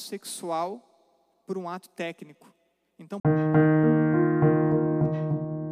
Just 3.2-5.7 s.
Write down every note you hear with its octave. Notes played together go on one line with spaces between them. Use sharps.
D#3
D#3
A#3
F4
D#3
D#3
D#3
D#3